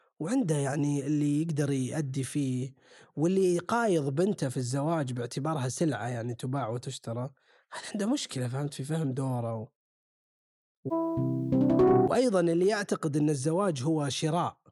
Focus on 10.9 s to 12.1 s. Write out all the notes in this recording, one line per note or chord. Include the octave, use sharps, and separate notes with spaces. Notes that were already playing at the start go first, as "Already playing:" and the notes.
Already playing: E4
C3 E3 G3
C3 E3 G3 C4
D4
E4
F#4
B2 G3 B3 G4